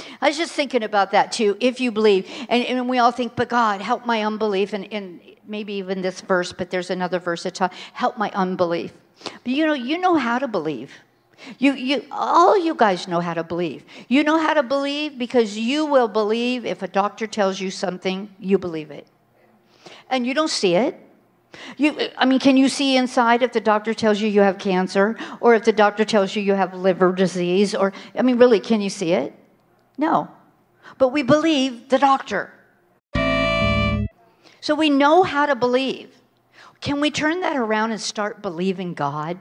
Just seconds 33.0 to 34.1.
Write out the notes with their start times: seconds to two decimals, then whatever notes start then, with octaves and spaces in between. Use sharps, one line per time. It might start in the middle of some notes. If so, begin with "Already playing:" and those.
33.15 A1 C4 D5 E5 A#6
33.62 D2 A2 G#3